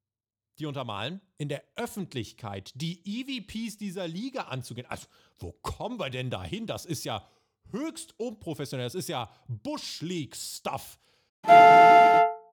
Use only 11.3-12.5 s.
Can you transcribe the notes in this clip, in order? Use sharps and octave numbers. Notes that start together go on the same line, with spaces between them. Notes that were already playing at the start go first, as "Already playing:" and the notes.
A4 F5